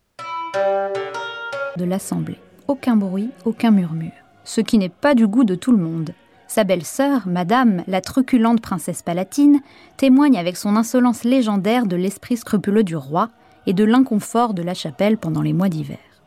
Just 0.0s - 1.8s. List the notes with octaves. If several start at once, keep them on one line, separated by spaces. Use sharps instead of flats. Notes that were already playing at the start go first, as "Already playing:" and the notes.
E4
G3
D3
A#4
C#4